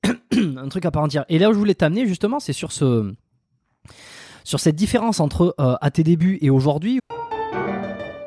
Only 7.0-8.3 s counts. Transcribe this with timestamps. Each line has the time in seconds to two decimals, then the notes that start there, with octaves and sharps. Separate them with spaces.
7.10 A#4 A#5
7.31 A4 A5
7.52 A2 G3 A#3 F#4 F#5
7.68 D5
7.83 D5
8.00 D5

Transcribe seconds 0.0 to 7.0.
un truc à part entière. Et là où je voulais t'amener justement, c'est sur ce sur cette différence entre euh, à tes débuts et aujourd'hui.